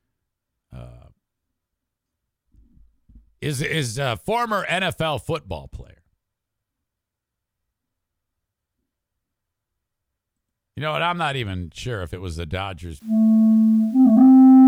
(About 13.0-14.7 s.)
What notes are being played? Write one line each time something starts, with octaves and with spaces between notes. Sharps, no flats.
A3
C4
A3
C4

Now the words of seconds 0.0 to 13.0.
Uh, is is a former NFL football player. You know what? I'm not even sure if it was the Dodgers